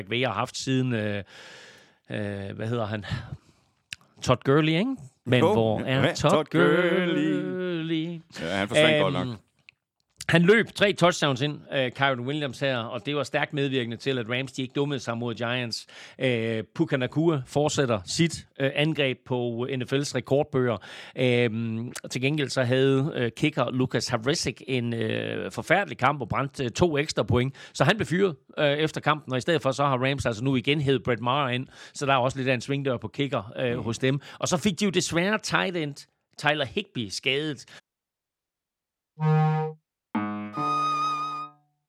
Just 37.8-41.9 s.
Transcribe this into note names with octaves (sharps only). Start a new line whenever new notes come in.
D#3
G#2
D3 D#6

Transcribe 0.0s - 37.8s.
McVay har haft siden, uh, uh, hvad hedder han? Todd Gurley, ikke? Men Jo, hvor er Todd, Todd Gurley? Gurley? Ja, han forsvandt godt nok. Han løb tre touchdowns ind, uh, Kyron Williams her, og det var stærkt medvirkende til, at Rams de ikke dummede sig mod Giants. Uh, Puka Nakua fortsætter sit uh, angreb på NFL's rekordbøger. Uh, til gengæld så havde uh, kicker Lucas Harisic en uh, forfærdelig kamp og brændte uh, to ekstra point, så han blev fyret uh, efter kampen, og i stedet for så har Rams altså nu igen hævet Brett Maher ind, så der er også lidt af en svingdør på kicker uh, hos dem. Og så fik de jo desværre tight end Tyler Higby skadet,